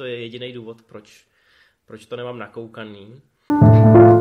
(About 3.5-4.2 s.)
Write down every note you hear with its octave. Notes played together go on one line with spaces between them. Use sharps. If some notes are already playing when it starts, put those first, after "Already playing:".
Already playing: D4
A2
A3
F4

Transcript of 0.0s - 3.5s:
to je jediný důvod, proč proč to nemám nakoukaný.